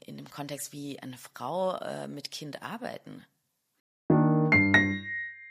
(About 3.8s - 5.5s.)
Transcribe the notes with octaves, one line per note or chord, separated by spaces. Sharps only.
D#3 A#3 D4
G2 C7
A#6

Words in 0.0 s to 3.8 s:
in dem Kontext, wie eine Frau äh, mit Kind arbeiten?